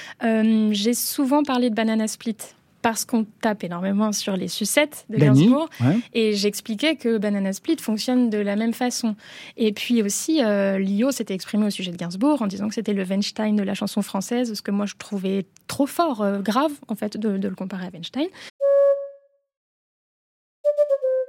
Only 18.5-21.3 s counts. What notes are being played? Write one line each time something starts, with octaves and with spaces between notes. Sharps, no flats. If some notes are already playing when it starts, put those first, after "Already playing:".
C#5
D5
D5
C#5
C5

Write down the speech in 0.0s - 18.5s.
euh, j'ai souvent parlé de Banana Split parce qu'on tape énormément sur les sucettes de Gainsbourg. ouais. Et j'expliquais que Banana Split fonctionne de la même façon. Et puis aussi, euh, Lio s'était exprimé au sujet de Gainsbourg en disant que c'était le Weinstein de la chanson française, ce que moi je trouvais trop fort, euh, grave en fait, de, le comparer à Weinstein.